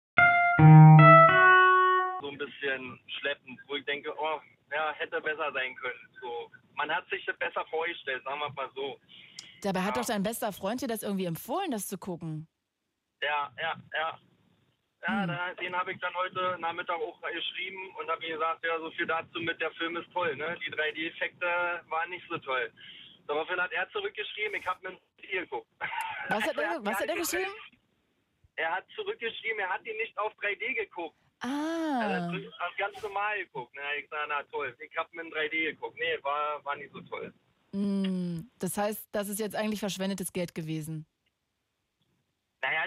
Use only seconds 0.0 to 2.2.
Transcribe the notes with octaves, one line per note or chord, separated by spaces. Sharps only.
F5
D#3
E5
F#4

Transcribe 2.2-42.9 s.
so ein bisschen schleppend, wo ich denke, oh, ja, hätte besser sein können. So. Man hat sich das besser vorgestellt, sagen wir mal so. Dabei hat doch dein bester Freund dir das irgendwie empfohlen, das zu gucken. Ja, ja, ja. Ja, da, den habe ich dann heute Nachmittag auch geschrieben und habe ihm gesagt, ja, so viel dazu mit, der Film ist toll, ne? Die 3D-Effekte waren nicht so toll. Daraufhin hat er zurückgeschrieben, ich habe mit dem Spiel geguckt. Was hat er, was hat er geschrieben? Er hat zurückgeschrieben, er hat ihn nicht auf 3D geguckt. Er Ah. hat hat ganz normal geguckt. Ne? Ich sage, na toll, ich habe mit dem 3D geguckt. Nee, war, war nicht so toll. Mm, Das heißt, das ist jetzt eigentlich verschwendetes Geld gewesen. Naja,